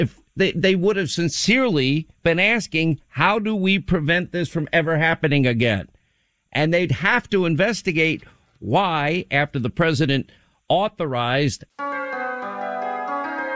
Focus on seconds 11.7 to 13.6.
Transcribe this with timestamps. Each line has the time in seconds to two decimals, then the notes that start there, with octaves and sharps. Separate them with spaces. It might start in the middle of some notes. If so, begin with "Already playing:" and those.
11.79 C#4
11.92 C5
12.12 B3
12.42 G3
12.61 E5
12.82 G#4
13.08 C#4
13.24 D#4
13.38 C5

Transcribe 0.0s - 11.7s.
if they, they would have sincerely been asking, how do we prevent this from ever happening again? And they'd have to investigate why, after the president authorized,